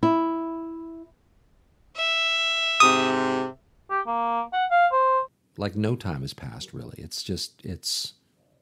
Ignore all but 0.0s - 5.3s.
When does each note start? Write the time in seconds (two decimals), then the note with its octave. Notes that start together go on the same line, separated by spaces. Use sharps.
0.03 E4
1.96 E5
2.80 G#2 C3 D#6
3.90 G4
4.07 A#3
4.53 F#5
4.71 F5
4.92 C5